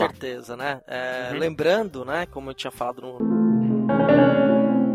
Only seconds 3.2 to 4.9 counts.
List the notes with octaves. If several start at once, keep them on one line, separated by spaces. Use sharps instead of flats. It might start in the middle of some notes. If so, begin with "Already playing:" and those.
Already playing: E3 A3 C4
F4
C3
G#3
E3 C#4
C#4
C3 D4
C#4
A3
E4
C4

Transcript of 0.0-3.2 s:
lá. certeza, né? É, Uhum. Lembrando, né, como eu tinha falado, no-